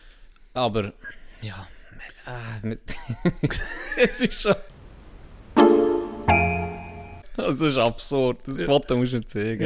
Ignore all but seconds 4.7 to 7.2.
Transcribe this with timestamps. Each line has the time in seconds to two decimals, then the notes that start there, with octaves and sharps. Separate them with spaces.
5.57 A3 A#3 D4 F4 G#4 A4
6.28 F2 A3 G#4 F5 D7 D#7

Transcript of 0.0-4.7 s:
Aber, ja, äh, mit es ist schon,